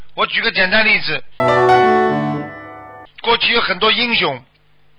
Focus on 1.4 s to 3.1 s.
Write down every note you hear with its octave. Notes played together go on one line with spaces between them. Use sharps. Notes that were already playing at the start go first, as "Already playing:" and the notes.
Already playing: B2 E5 A5
D5
F#4
F#5
A3
D3